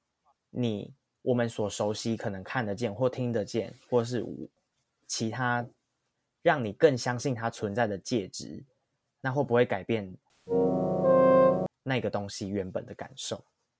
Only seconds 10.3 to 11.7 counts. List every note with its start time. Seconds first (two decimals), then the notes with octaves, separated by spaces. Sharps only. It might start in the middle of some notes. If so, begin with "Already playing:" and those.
10.48 F2 C3 D#3 F#3 A#4
11.02 C5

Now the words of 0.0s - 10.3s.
你我们所熟悉可能看得见或听得见，或是其他让你更相信它存在的介质，那会不会改变